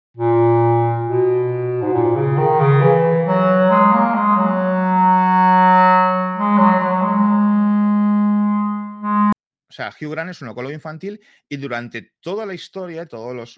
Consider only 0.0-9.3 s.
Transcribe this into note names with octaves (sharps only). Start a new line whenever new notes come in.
A#2
B2
G#2
A#2
C#3
D#3
C#3
E3
F#3
G#3
A#3
G#3
F#3
G#3
F#3
F#3
G#3
G#3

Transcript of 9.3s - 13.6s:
O sea, Hugh Grant es un oncólogo infantil y durante toda la historia, todos los,